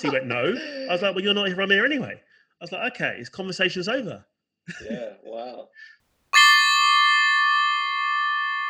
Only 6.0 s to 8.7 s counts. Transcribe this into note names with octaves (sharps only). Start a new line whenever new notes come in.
C#6 D6 A6 C7 G7